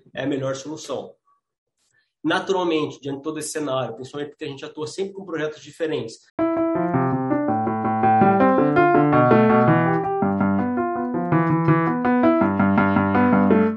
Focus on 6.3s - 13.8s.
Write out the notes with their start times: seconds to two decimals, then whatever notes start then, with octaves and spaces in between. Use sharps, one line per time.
6.39 E4
6.57 E4
6.75 F3
6.94 C3
7.12 C3
7.30 D4
7.48 A2
7.67 A2
7.84 A2
8.03 A2
8.21 G3
8.40 C4
8.58 D3
8.76 F4
8.94 D3
9.12 B2
9.31 A3
9.49 B2
9.68 E3
9.86 G4
10.04 G4
10.22 G2
10.41 G2
10.59 B3
10.77 F4
10.96 B3
11.14 F3
11.32 E3
11.50 E3
11.68 E3
11.87 B3
12.05 B3
12.23 E4
12.41 G2
12.60 G2
12.78 G2
12.96 G2
13.15 B3
13.33 G2
13.51 A3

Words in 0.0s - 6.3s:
é a melhor solução. Naturalmente, diante de todo esse cenário, principalmente porque a gente atua sempre com projetos diferentes,